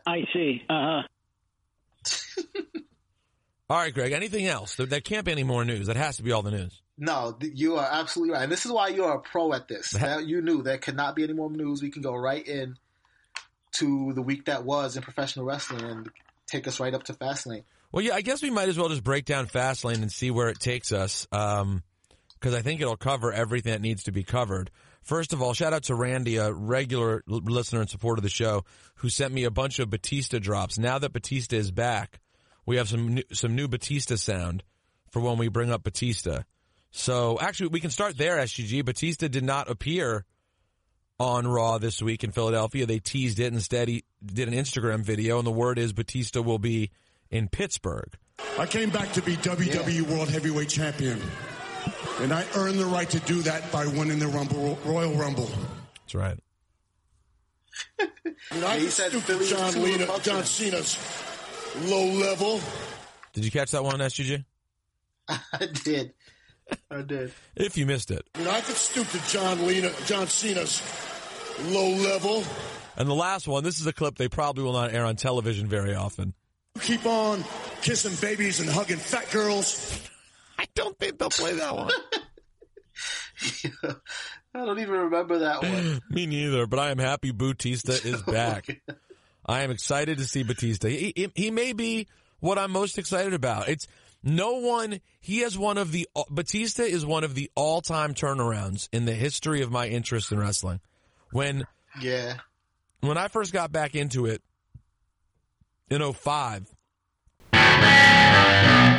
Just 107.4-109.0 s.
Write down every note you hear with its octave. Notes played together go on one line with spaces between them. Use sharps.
D2 A2
G#2 C#4
G2
B1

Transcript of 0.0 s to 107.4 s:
I see. Uh huh. All right, Greg. Anything else? There, there can't be any more news. That has to be all the news. No, you are absolutely right. And this is why you are a pro at this. Now, you knew there could not be any more news. We can go right in to the week that was in professional wrestling and take us right up to Fastlane. Well, yeah, I guess we might as well just break down Fastlane and see where it takes us. Um, cause I think it'll cover everything that needs to be covered. First of all, shout out to Randy, a regular l- listener and supporter of the show, who sent me a bunch of Batista drops. Now that Batista is back, we have some new, some new Batista sound for when we bring up Batista. So actually, we can start there, SGG. Batista did not appear on Raw this week in Philadelphia. They teased it. Instead, he did an Instagram video, and the word is Batista will be in Pittsburgh. I came back to be WWE World Heavyweight Champion. And I earned the right to do that by winning the Rumble, Royal Rumble. That's right. And I he said stoop to Philly John, Lena. John Cena's low level. Did you catch that one, SGG? I did. I did. If you missed it. And I could stoop to John Lena, John Cena's low level. And the last one, this is a clip they probably will not air on television very often. Keep on kissing babies and hugging fat girls. I don't think they'll play that one. I don't even remember that one. Me neither, but I am happy Batista is back. I am excited to see Batista. He, he, he may be what I'm most excited about. It's no one, he has one of the, Batista is one of the all-time turnarounds in the history of my interest in wrestling. When, Yeah. when I first got back into it in 05,